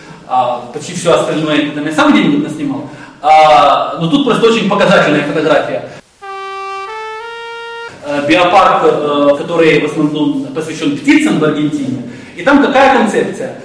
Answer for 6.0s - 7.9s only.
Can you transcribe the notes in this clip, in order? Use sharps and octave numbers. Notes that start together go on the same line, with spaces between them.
G4
A4
A#4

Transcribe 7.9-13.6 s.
А, биопарк, а, который в основном посвящен птицам в Аргентине. И там какая концепция?